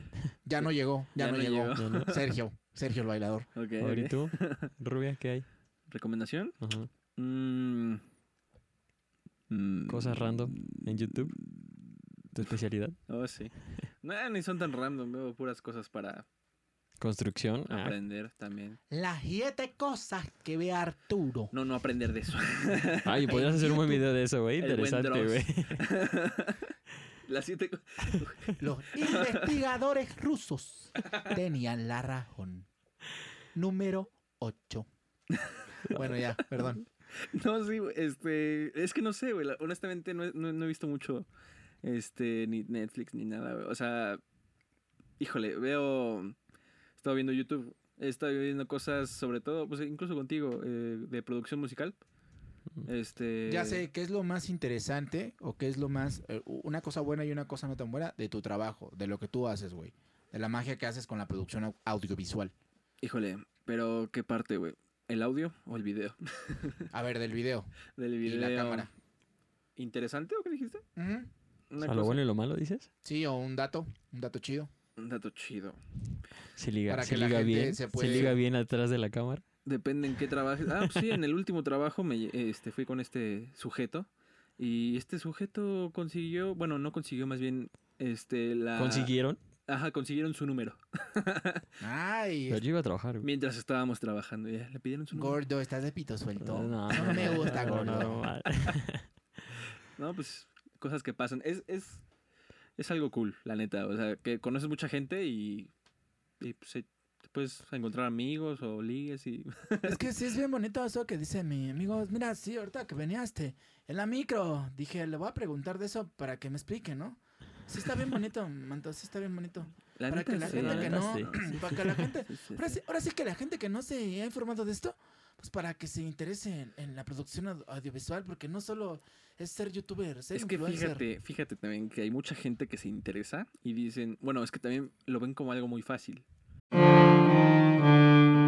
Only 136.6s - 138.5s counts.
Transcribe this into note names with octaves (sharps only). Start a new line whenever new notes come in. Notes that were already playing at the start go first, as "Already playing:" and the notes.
D3 F3
D#3
D3